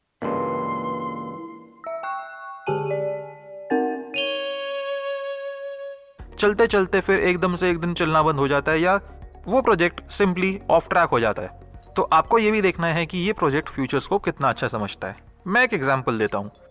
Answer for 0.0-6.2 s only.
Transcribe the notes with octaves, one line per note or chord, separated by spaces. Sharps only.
C#2 G2 E3 G#3 A#3 C6
E5 E6
G5 C#6 F#6
D3 G4 G#4 G#5 A5 D#7
D5
C4 D#4 A#4 F#5 G#5 A6
C#5 D#7 F7 G7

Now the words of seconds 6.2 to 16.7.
चलते चलते फिर एकदम से एक दिन चलना बंद हो जाता है या वो प्रोजेक्ट सिंपली ऑफ़ ट्रैक हो जाता है। तो आपको ये भी देखना है कि ये प्रोजेक्ट फ्यूचर्स को कितना अच्छा समझता है। मैं एक एग्ज़ाम्पल देता हूँ।